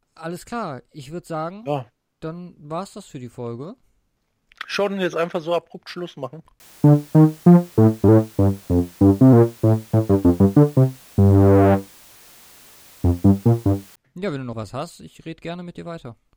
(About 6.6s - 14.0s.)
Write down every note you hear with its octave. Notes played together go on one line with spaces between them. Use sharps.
D3
D#3
F3
A2
G2
A2
G2
F2
G2
C3
A#2
A2
A2
G2
F2
G2
D3
C3
G2
F2
G2
A#2
G2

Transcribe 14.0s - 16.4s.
Ja, wenn du noch was hast, ich rede gerne mit dir weiter.